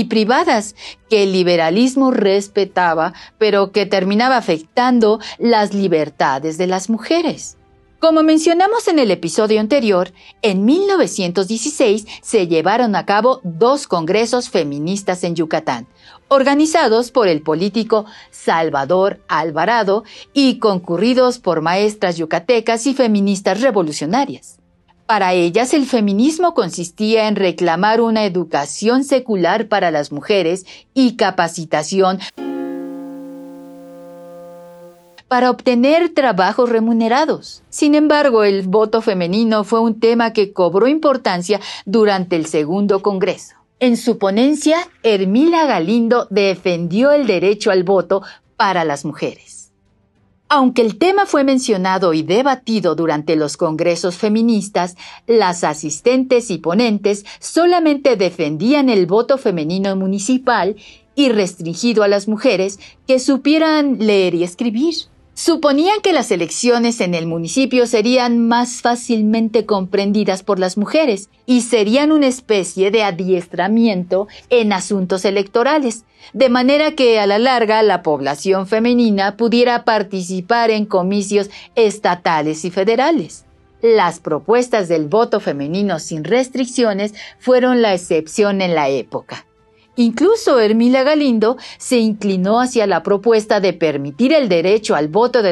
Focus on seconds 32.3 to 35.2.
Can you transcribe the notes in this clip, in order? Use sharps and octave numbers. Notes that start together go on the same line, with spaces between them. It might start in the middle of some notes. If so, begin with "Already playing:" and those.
F3 C#4 F4 G#4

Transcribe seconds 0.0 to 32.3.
privadas que el liberalismo respetaba, pero que terminaba afectando las libertades de las mujeres. Como mencionamos en el episodio anterior, en 1916 se llevaron a cabo dos congresos feministas en Yucatán, organizados por el político Salvador Alvarado y concurridos por maestras yucatecas y feministas revolucionarias. Para ellas el feminismo consistía en reclamar una educación secular para las mujeres y capacitación